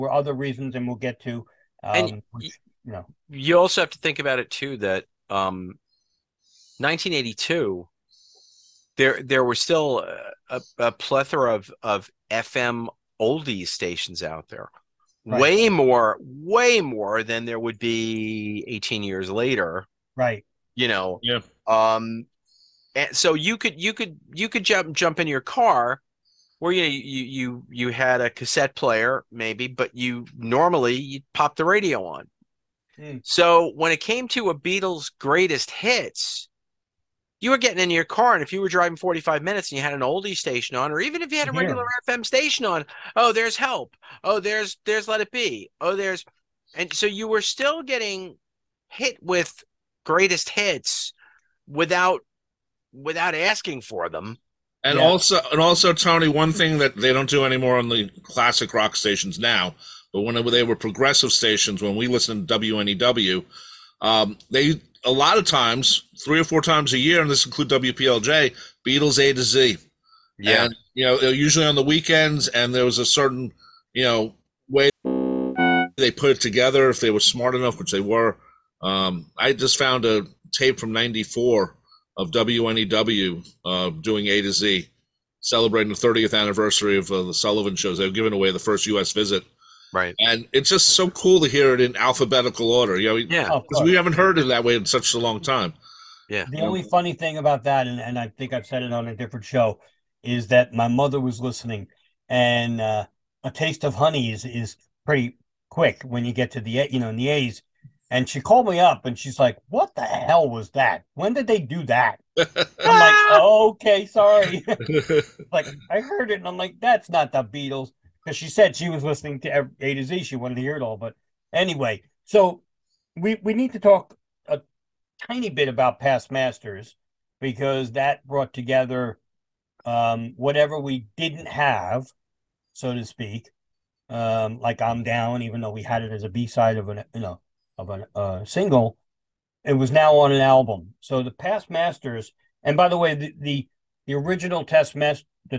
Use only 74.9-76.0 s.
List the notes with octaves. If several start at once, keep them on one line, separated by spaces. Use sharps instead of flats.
C2
F2 F#5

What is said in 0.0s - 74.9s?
were other reasons, and we'll get to. Um, And which, you know, You also have to think about it too that um 1982 there there were still a, a, a plethora of of FM oldies stations out there. Right. Way more way more than there would be 18 years later. right? you know Yeah. um and so you could you could you could jump jump in your car where you know you you you had a cassette player maybe but you normally you pop the radio on Mm. So when it came to a Beatles greatest hits, you were getting in your car, and if you were driving 45 minutes and you had an oldie station on, or even if you had a Yeah. regular FM station on, oh, there's help. Oh, there's there's let it be. Oh, there's and so you were still getting hit with greatest hits without without asking for them. And Yeah. also, and also, Tony, one thing that they don't do anymore on the classic rock stations now, but when they were progressive stations, when we listened to WNEW, um, they a lot of times, three or four times a year, and this include WPLJ, Beatles A to Z. Yeah, and, you know, usually on the weekends, and there was a certain, you know, way